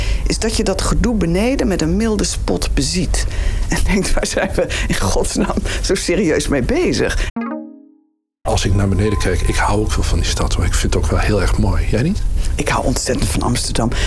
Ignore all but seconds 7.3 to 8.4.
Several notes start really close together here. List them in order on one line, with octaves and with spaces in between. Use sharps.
A#3 G#4 C#4 D#4